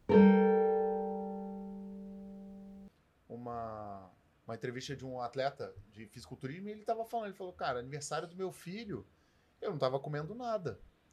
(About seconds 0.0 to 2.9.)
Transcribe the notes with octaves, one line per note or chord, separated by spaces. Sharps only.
G3 A4 A#4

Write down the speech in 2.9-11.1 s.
uma, uma entrevista de um atleta de fisiculturismo e ele tava falando, ele falou, cara, aniversário do meu filho, eu não tava comendo nada.